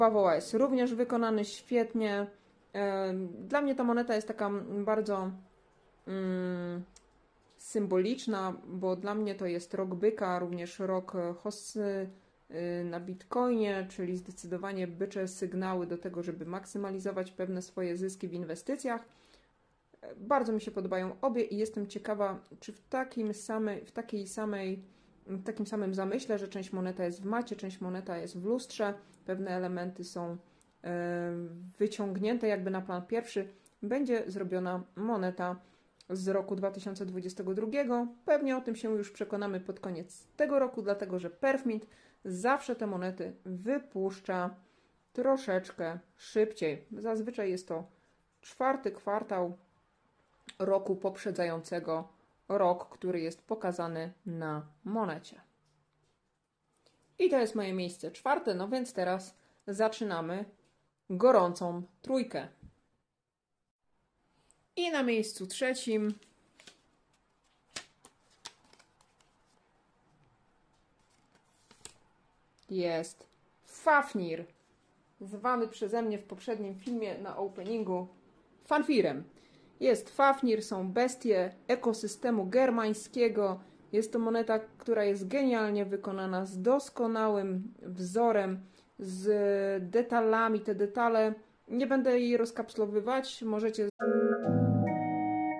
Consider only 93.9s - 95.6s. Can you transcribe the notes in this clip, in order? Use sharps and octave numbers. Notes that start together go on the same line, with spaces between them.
A3 A#3 G#4 A#4 B4 C#5
A2 E3 G3 G#3 B3 C4
D#4 D#5 F#5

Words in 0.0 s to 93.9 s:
bawoła jest również wykonany świetnie. Dla mnie ta moneta jest taka bardzo mm, symboliczna, bo dla mnie to jest rok byka, również rok hossy y, na bitcoinie, czyli zdecydowanie bycze sygnały do tego, żeby maksymalizować pewne swoje zyski w inwestycjach. Bardzo mi się podobają obie i jestem ciekawa, czy w, takim samej, w takiej samej w takim samym zamyśle, że część moneta jest w macie, część moneta jest w lustrze, pewne elementy są e, wyciągnięte jakby na plan pierwszy, będzie zrobiona moneta z roku 2022. Pewnie o tym się już przekonamy pod koniec tego roku, dlatego że Perfmint zawsze te monety wypuszcza troszeczkę szybciej. Zazwyczaj jest to czwarty kwartał roku poprzedzającego rok, który jest pokazany na monecie. I to jest moje miejsce czwarte, no więc teraz zaczynamy gorącą trójkę. I na miejscu trzecim jest Fafnir, zwany przeze mnie w poprzednim filmie na openingu Fanfirem. Jest Fafnir, są bestie ekosystemu germańskiego. Jest to moneta, która jest genialnie wykonana, z doskonałym wzorem, z detalami. Te detale nie będę jej rozkapslowywać, możecie